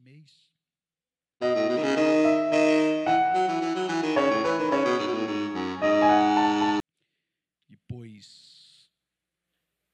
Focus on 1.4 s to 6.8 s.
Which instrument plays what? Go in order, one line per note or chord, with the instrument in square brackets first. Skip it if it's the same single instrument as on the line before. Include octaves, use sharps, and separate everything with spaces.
[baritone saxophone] B2 [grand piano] D#5
[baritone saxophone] A2
B2
D#3
C#3
[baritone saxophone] D#3 [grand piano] D#5
[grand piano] E5
[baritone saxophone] D#3 [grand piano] D#5
[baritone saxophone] E3 [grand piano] F#5
[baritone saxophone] F#3
E3
E3
F#3
E3
D#3
[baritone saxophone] C#3 [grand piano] C#5
[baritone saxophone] A2
[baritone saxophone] E3 [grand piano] B4
[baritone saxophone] D#3
[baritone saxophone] C#3 [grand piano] C#5
[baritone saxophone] B2
G#2
B2
A2
G#2
F#2
[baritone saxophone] G#2 [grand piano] D#5
[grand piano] G#5
F#5
A5
A5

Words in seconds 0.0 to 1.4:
mês,